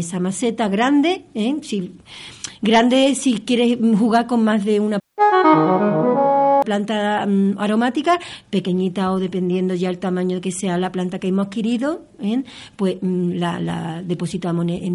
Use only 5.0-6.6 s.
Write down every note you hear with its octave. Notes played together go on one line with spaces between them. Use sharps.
G#4
F#4
D#4
D#3
F#3
G#3
D#3
B3
C#4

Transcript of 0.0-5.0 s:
esa maceta grande, ¿eh? Si, Grande si quieres jugar con más de una